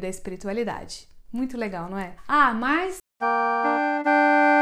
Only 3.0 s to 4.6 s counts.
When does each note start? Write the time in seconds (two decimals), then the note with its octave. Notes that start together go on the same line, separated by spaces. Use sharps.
3.21 A#3 G5
3.64 D4
4.05 D4 G5